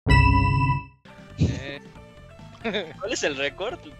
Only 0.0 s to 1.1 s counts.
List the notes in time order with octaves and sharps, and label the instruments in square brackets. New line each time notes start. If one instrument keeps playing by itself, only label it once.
[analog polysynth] G1 C2 C#3 B5 E7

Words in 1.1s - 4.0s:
eh, ¿Cuál es el récord?